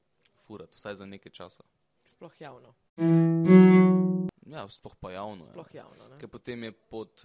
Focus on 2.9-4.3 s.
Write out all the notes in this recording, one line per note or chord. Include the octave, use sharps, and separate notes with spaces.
E3
F#3